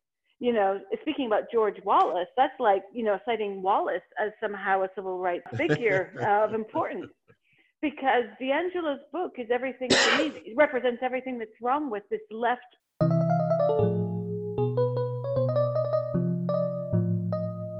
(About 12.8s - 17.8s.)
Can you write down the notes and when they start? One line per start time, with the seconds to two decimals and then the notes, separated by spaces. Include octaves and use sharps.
13.01 C3 E3 D#5
13.10 E5
13.21 E5
13.30 F5
13.39 D#5
13.50 E5
13.59 D5
13.69 A4
13.79 A2 F3 G#4
14.58 B2 G#4
14.77 B4
14.97 B4
15.24 C#5
15.36 B2 C5
15.49 D#5
15.56 D5
15.75 D#5
15.85 D5
15.93 D#5
16.14 C3 F3
16.49 D5
16.54 D#5
16.93 A2 F3
17.32 D#5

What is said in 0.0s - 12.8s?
You know, speaking about George Wallace, that's like, you know, citing Wallace as somehow a civil rights figure of importance. Because DiAngelo's book is everything to me, it represents everything that's wrong with this left